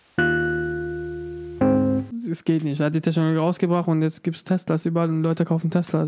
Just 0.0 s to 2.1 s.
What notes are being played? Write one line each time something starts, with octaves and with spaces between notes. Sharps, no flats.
D#2 F4 F#6
D2 G#2 C4